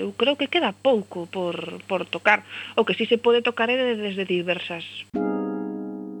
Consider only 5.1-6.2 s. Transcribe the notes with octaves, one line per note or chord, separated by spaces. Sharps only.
G3 B3 C4 D#4 G#4 F5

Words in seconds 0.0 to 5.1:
Eu creo que queda pouco por, por tocar. O que sí se pode tocar é desde diversas